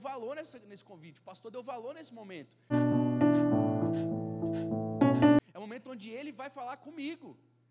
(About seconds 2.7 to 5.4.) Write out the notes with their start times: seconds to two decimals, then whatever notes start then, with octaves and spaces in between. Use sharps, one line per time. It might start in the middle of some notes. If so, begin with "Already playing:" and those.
Already playing: B2 D4
2.92 B2
3.21 E3 D4
3.52 A2
3.81 E3
4.11 A2
4.42 E3
4.71 A2
5.01 B2 C#4
5.22 D4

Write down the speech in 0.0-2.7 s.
valor nessa, nesse convite, o pastor deu valor nesse momento.